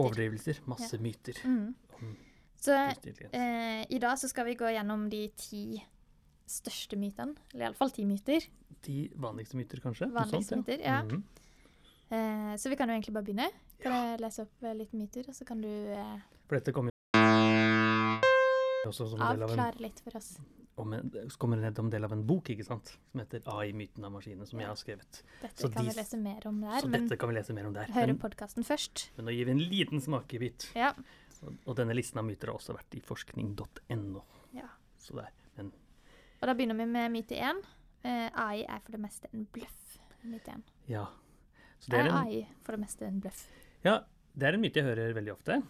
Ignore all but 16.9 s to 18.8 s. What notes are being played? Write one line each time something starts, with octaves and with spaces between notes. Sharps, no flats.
A2
C5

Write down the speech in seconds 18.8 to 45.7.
jo også som en del av en, litt for oss. Om en, så kommer ned om del av en bok, ikke sant? Som heter AI, myten av maskinene, som jeg har skrevet. Dette Så kan de- vi lese mer om der, Så men dette kan vi lese mer om der. høre podkasten først. men nå gir vi en liten smakebit. Ja. Og, og denne listen av myter har også vært i forskning.no. ja. Så der. Men Og da begynner vi med myte én. Uh, AI er for det meste en bløff. Myte én. ja. Så det Er er en, AI for det meste en bløff? ja, det er en myte jeg hører veldig ofte.